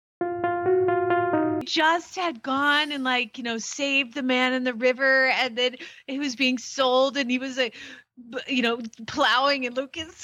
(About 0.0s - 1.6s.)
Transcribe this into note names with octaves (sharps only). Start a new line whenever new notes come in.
F4
F4
F#4
F4
F4
D#4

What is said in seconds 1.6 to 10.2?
just had gone and like you know saved the man in the river and then he was being sold and he was like you know plowing and lucas